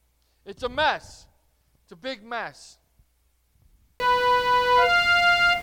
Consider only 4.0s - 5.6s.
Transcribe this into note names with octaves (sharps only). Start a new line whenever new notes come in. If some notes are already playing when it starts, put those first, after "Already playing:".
Already playing: B4
F5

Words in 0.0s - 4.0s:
It's a mess. It's a big mess.